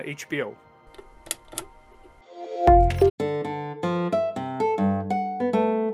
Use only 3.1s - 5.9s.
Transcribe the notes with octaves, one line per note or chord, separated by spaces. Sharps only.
D3
D3
F3
E5
C3
A4
G2
F#5
B3
A3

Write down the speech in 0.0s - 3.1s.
HBO.